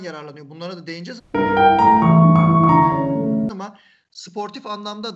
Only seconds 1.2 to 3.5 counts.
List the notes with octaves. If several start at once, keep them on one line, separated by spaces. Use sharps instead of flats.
G2 A#4
E4 G5
A3 A#5
E3 C#6
G2
C#6
E4
C#6
D3 A#5
C#4
A3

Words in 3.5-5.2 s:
ama sportif anlamda